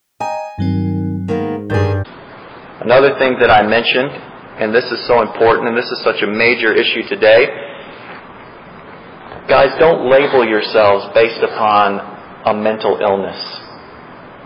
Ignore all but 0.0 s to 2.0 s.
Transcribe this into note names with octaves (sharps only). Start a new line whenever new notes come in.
D#5 G5 G#5 A#5
G2 D#3 F#3 C4
G#2 D#3 A#3 B3
G2 D#3 G#4 G6 A6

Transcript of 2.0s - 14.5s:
Another thing that I mentioned, and this is so important, and this is such a major issue today, guys, don't label yourselves based upon a mental illness.